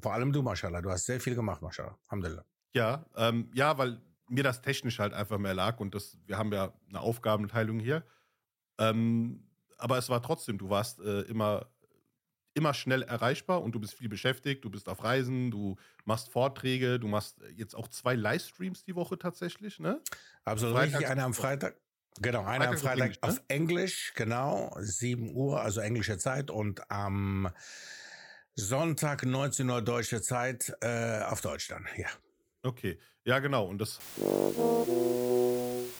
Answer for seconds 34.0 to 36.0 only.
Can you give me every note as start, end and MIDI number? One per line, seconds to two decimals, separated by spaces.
34.17 34.48 31
34.57 34.81 40
34.57 34.83 58
34.86 35.86 47
34.86 35.12 65
35.29 35.89 66